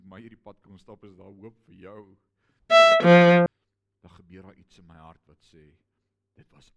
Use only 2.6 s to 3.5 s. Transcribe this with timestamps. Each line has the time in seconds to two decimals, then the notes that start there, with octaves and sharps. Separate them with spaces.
2.71 E5
3.02 F3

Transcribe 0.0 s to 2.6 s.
my hierdie pad kom stap is daar hoop vir jou.